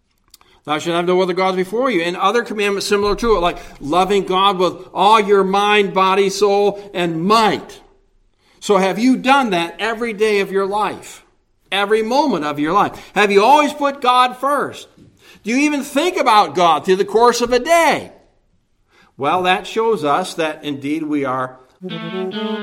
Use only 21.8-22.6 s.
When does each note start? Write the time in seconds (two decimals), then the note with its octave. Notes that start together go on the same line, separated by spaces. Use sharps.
21.81 F#3
21.90 E3 A3
22.01 E3
22.11 F#3
22.33 G#3 A3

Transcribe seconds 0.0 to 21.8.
Thou shalt have no other gods before you. And other commandments similar to it, like loving God with all your mind, body, soul, and might. So have you done that every day of your life? Every moment of your life? Have you always put God first? Do you even think about God through the course of a day? Well, that shows us that indeed we are